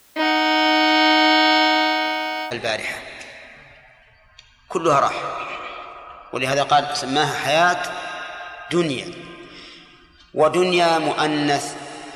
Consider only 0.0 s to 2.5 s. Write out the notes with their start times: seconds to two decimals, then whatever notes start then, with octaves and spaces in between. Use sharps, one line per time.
0.17 D#4 F#5